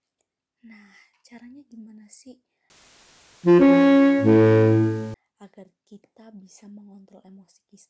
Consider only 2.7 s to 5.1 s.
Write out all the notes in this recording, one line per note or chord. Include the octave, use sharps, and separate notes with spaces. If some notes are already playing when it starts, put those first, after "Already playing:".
F3
C#4
A2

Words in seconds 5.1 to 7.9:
agar kita bisa mengontrol emosi